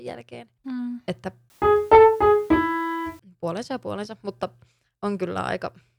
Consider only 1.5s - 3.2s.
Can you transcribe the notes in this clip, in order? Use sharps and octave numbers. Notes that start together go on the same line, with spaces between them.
G#4
A4
G#4
E4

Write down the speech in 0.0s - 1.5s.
jälkeen Mm. että